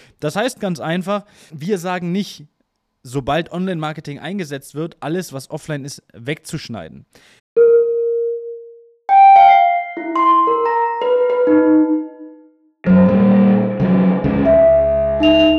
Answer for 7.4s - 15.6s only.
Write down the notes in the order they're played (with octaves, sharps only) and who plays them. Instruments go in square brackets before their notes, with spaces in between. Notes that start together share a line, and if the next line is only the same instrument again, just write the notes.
[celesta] A#4
[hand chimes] G5
F5
C7
E4
C6
A#4
A#5
B4
B4
D#4
[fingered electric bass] F#2 F#3 [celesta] C5
[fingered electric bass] A#2 G3 A#3
C#3 F3 F#3
D2 C#3 G#3
[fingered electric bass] C#2 [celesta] E5
[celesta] D#4 E5 F7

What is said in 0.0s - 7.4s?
Das heißt ganz einfach, wir sagen nicht, sobald Online-Marketing eingesetzt wird, alles, was offline ist, wegzuschneiden